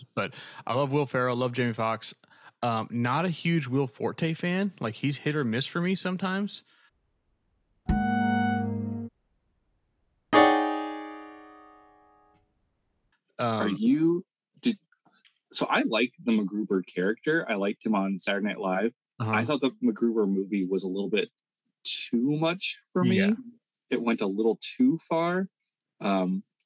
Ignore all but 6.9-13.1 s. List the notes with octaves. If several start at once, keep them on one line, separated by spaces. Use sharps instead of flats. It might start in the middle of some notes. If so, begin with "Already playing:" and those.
G#2 G#3 A#3 F#5
D#4 G#4 C#5 D5 F#5 G5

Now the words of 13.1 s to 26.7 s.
Um, Are you? Did so? I like the MacGruber character. I liked him on Saturday Night Live. Uh-huh. I thought the MacGruber movie was a little bit too much for me. Yeah. It went a little too far. Um,